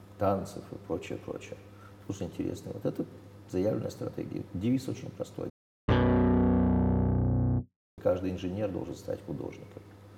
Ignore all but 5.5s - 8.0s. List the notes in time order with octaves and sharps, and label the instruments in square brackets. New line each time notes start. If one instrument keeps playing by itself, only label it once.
[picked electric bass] B1 F#2 B2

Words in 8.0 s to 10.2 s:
Каждый инженер должен стать художником.